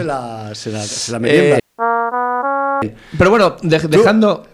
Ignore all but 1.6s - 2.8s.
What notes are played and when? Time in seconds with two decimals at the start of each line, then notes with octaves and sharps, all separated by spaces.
1.80 A#3
2.11 B3
2.43 C#4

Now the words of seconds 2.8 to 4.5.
Eh, pero bueno, de- dejando.